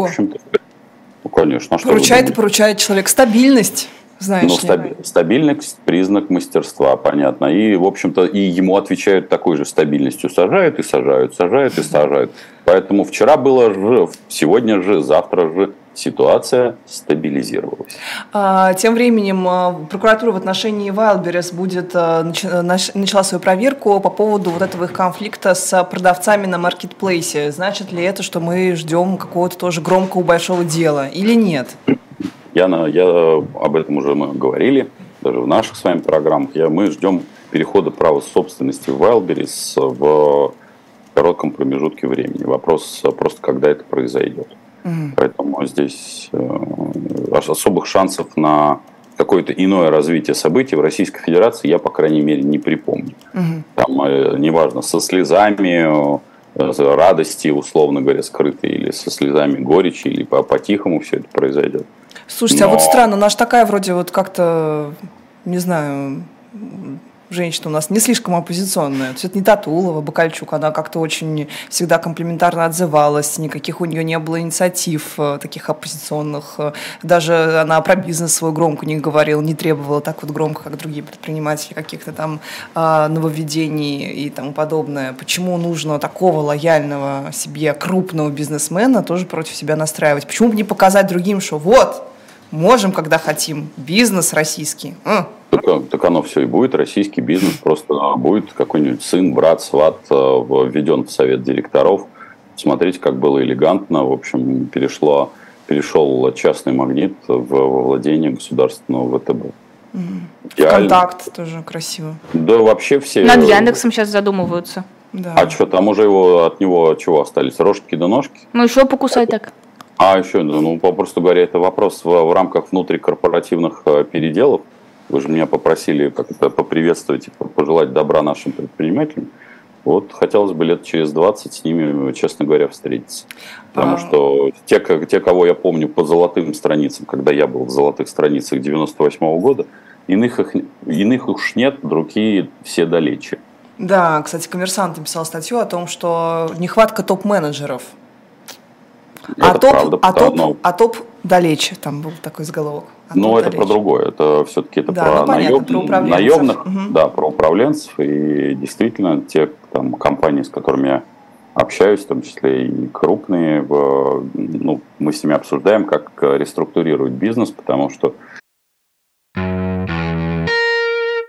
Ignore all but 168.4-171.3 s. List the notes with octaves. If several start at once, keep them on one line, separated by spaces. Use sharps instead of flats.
F#2
E2
A#4